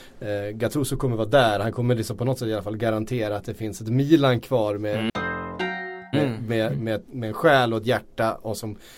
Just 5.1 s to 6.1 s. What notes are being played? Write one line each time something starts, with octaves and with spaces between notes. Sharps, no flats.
F1 C4 C5 D#6
F#3 F5 G5 A#5